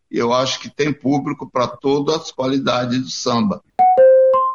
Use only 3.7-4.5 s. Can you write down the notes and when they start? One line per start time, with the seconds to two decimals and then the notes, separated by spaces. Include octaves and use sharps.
3.79 F#5
3.98 C5
4.34 C6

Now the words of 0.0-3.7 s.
eu acho que tem público para todas as qualidades do samba.